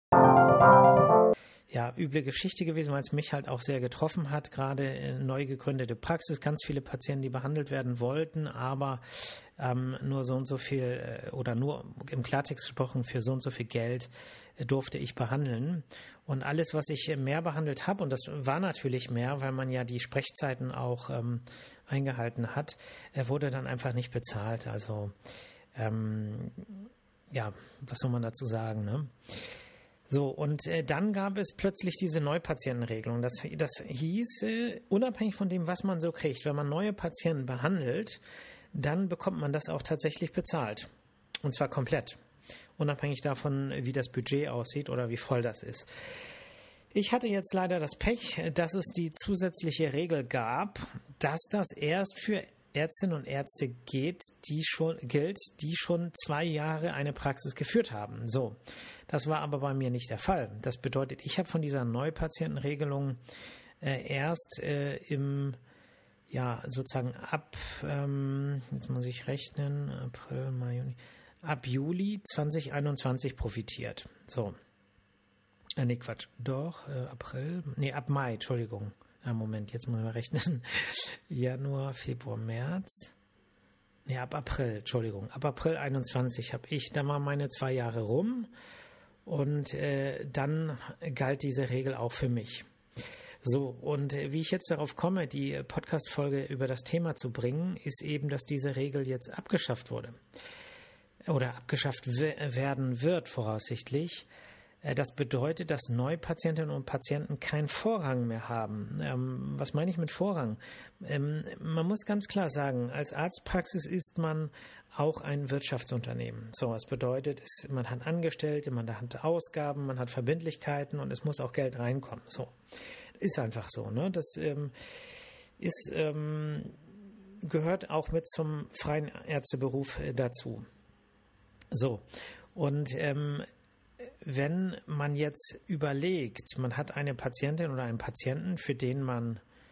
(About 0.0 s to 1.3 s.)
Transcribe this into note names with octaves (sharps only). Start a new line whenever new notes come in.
C3 F3 A3 D4 A5
G5
F5
D5
C3 G3 C4 F5
G5
F5
D5
F3 A3